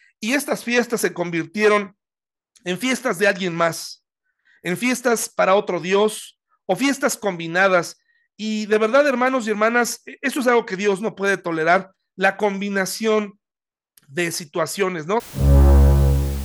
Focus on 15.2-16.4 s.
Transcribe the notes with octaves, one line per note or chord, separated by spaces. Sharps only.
C#2